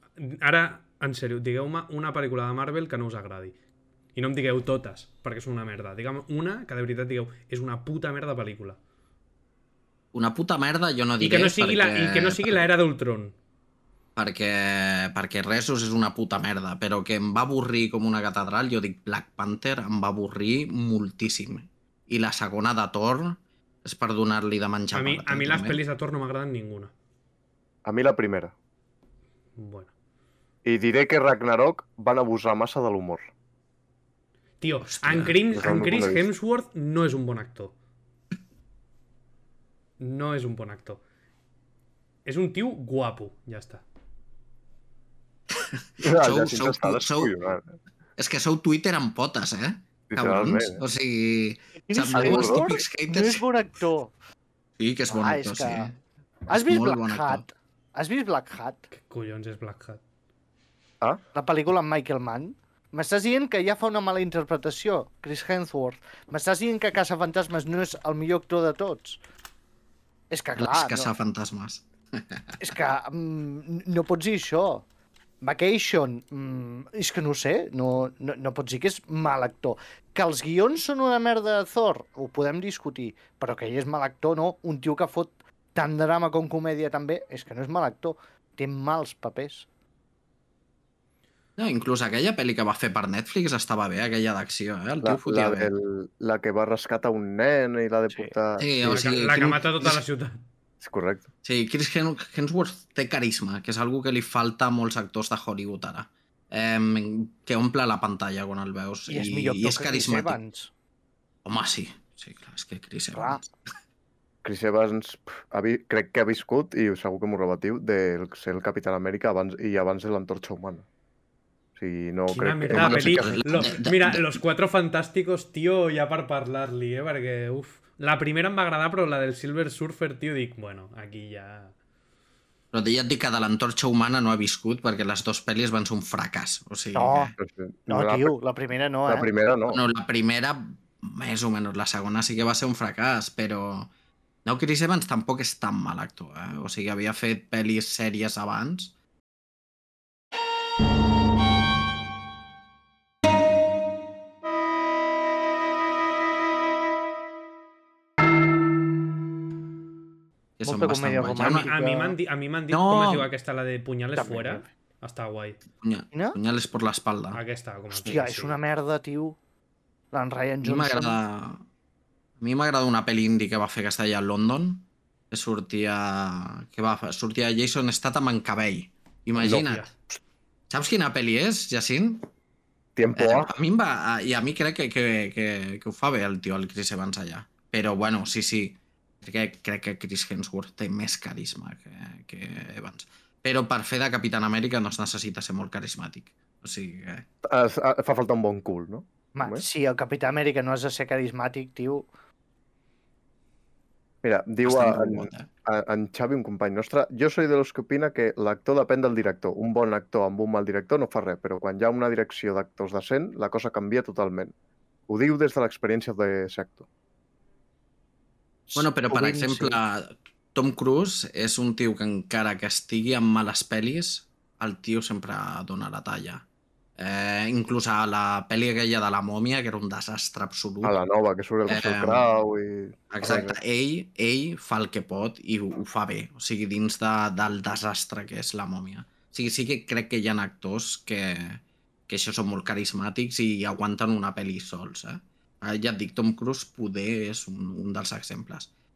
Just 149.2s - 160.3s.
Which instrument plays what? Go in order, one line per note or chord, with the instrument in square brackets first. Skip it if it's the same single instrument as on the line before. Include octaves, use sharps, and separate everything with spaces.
[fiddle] A#4 A#5
[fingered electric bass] G1 C#2 A3
[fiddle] G5 C#6
[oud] D#4
[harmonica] E4 D#5
[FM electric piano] D#3 E4 [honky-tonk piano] E6 A6 C7